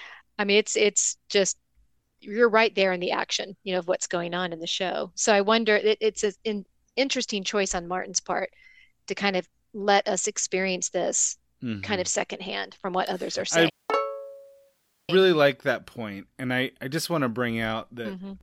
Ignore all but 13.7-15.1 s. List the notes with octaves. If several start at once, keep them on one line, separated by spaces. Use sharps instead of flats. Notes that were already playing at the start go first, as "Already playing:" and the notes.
A4 C#5